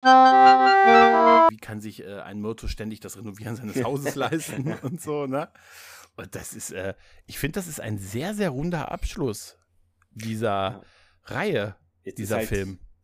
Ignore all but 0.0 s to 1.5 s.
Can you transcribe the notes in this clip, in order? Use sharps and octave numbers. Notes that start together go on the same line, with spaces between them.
C4 G6
G6
G4
F6
G4
F6
A#3 D6
E6
D6
E4
C6